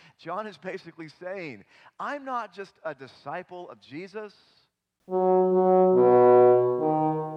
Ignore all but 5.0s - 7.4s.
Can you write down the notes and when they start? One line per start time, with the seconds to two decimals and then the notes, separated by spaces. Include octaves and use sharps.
5.10 F#3
5.52 F#3
5.95 B2
6.79 D#3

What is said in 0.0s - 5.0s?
John is basically saying, I'm not just a disciple of Jesus.